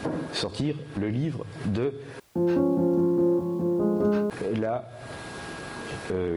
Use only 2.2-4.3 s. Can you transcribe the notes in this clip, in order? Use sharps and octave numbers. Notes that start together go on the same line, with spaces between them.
F3
C#4
F3
F3
F3
F3
F3
G#3
G#3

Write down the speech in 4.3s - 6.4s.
la euh,